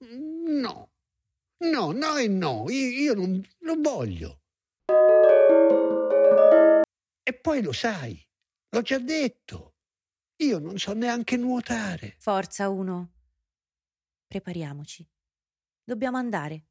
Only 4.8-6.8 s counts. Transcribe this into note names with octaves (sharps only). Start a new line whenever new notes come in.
F#4 D#5
A4
D5
G#4 C#5
E4
A3 C5
A3
G#4 C#5
D5
A3
D#5
E4 E5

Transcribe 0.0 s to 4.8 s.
No, no, no e no, io, io non, non voglio.